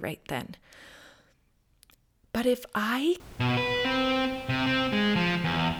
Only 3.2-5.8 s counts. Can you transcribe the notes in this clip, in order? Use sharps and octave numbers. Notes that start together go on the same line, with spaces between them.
B2
B4
C4
C3
C4
G#3
F3
E2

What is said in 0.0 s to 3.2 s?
right then. But if I